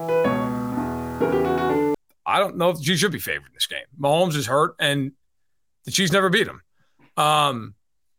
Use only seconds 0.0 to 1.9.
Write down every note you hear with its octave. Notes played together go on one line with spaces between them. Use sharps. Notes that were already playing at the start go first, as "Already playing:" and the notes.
Already playing: E3
B4
C#2 B2 C#5
E2 B2
E2 C#3 E3 A#4
G4
F#4
F#4
D3 D4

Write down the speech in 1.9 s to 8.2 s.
I don't know if the Chiefs should be favored in this game. Mahomes is hurt, and the Chiefs never beat him. Um,